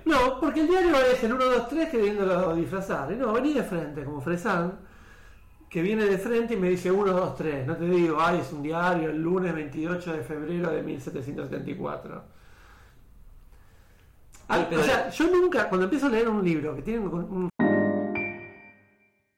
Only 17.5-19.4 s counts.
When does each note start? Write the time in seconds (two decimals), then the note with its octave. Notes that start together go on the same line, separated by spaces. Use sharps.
17.59 G#2 G3 D4 F4 A#6
18.15 D7